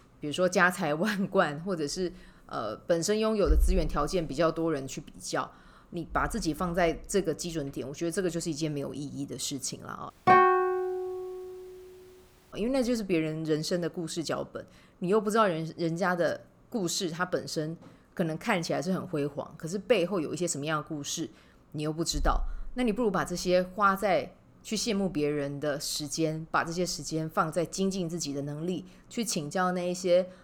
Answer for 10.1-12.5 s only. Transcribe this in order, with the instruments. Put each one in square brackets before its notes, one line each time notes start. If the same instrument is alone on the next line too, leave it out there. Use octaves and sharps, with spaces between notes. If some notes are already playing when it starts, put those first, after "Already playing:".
[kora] F#4 G5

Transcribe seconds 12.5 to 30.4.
因为那就是别人人生的故事脚本，你又不知道人人家的故事，它本身可能看起来是很辉煌，可是背后有一些什么样的故事，你又不知道。那你不如把这些花在去羡慕别人的时间，把这些时间放在精进自己的能力，去请教那一些